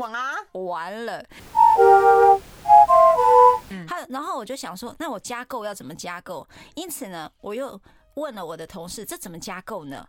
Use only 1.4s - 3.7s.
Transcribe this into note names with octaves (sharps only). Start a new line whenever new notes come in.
A5 A#5
G4 A#4 G5
F5 G#5
E5 F5 C6
B4 A5 B5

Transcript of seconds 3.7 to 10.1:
他，然后我就想说，那我加购要怎么加购？因此呢，我又。问了我的同事，这怎么加购呢？